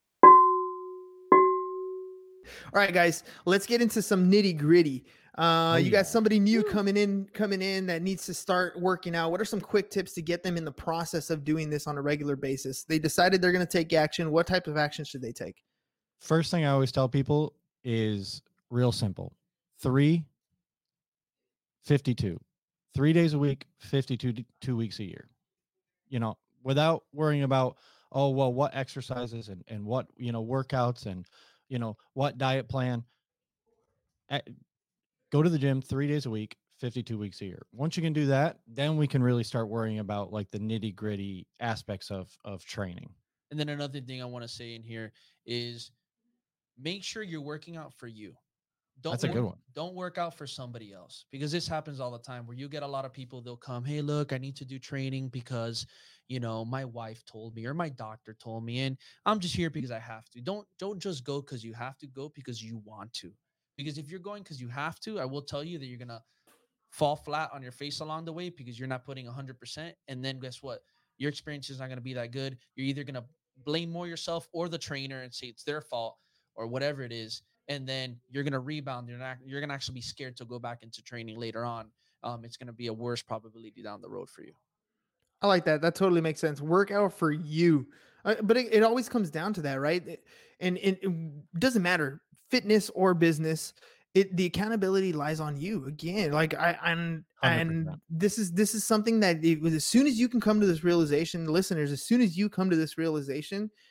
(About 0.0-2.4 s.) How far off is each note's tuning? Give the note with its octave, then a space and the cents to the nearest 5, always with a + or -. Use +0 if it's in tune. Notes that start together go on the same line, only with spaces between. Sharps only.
F#4 -10
F#4 +20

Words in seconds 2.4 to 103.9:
All right, guys, let's get into some nitty gritty. Uh, Oh, you yeah. got somebody new coming in, coming in that needs to start working out. What are some quick tips to get them in the process of doing this on a regular basis? They decided they're going to take action. What type of action should they take? First thing I always tell people is real simple. Three, 52. Three days a week, 52 two weeks a year. You know, without worrying about, oh, well, what exercises and, and what, you know, workouts and, you know, what diet plan. Eh, Go to the gym three days a week, 52 weeks a year. Once you can do that, then we can really start worrying about like the nitty gritty aspects of of training. And then another thing I want to say in here is make sure you're working out for you. Don't That's a work- good one. Don't work out for somebody else because this happens all the time where you get a lot of people they'll come, "Hey, look, I need to do training because, you know, my wife told me or my doctor told me and I'm just here because I have to." Don't don't just go cuz you have to go because you want to. Because if you're going cuz you have to, I will tell you that you're going to fall flat on your face along the way because you're not putting 100% and then guess what? Your experience is not going to be that good. You're either going to blame more yourself or the trainer and say it's their fault or whatever it is and then you're going to rebound you're not you're going to actually be scared to go back into training later on um, it's going to be a worse probability down the road for you I like that. That totally makes sense. Work out for you. Uh, but it, it always comes down to that, right? It- And, and it doesn't matter fitness or business. It the accountability lies on you again. Like I and and this is this is something that it, was as soon as you can come to this realization, listeners, as soon as you come to this realization,